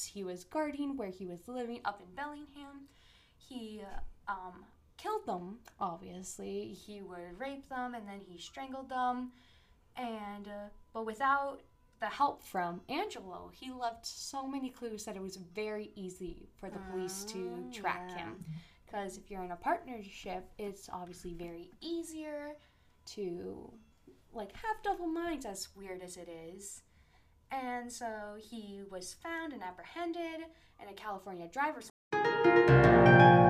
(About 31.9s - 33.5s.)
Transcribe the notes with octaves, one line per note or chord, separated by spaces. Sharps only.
G#4
A#4
F4
A#4
C2
A#1
G5
G#5